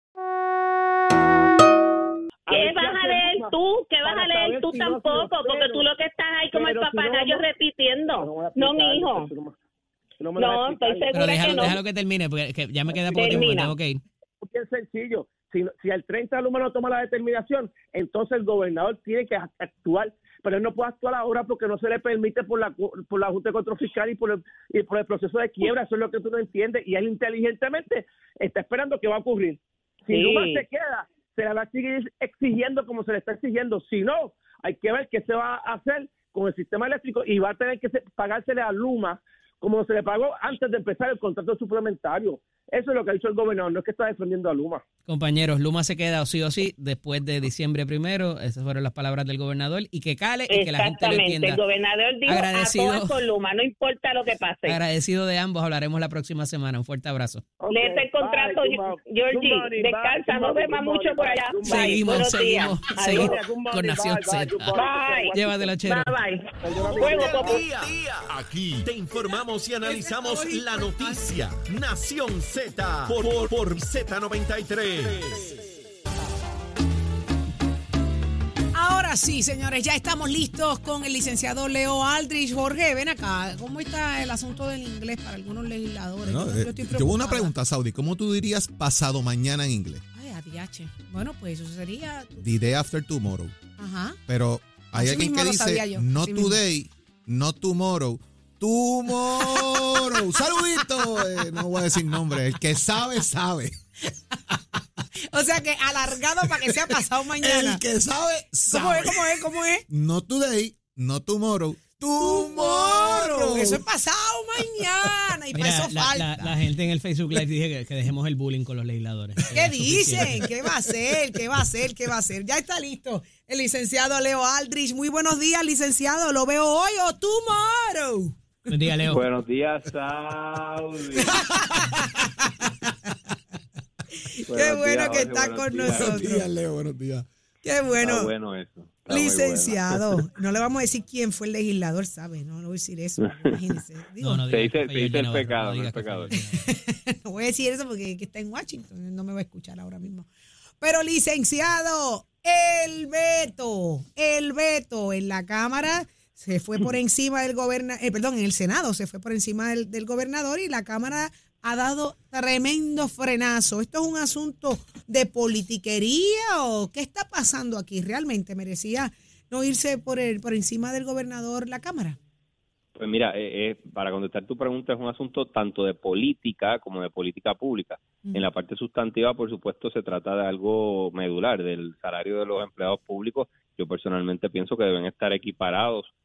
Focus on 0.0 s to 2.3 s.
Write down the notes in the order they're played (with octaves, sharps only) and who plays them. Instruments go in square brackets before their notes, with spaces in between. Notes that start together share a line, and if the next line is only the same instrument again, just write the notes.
[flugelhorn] F#4
[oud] E2
D#5